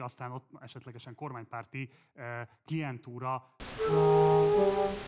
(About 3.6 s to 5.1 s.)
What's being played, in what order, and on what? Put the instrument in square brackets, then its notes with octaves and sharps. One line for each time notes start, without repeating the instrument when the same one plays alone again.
[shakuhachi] A4
[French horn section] D#3 [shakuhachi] G#4
[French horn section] G3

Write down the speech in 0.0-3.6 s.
aztán ott esetlegesen kormánypárti eh, klientúra